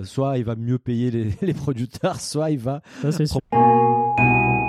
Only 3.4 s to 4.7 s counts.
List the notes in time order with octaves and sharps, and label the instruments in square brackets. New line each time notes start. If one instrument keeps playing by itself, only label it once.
[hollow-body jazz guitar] B2 A#3 [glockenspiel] G#5
[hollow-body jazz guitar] C2 B2 [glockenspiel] D#7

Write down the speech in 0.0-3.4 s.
Soit il va mieux payer les, les producteurs, soit il va Ça c'est sûr.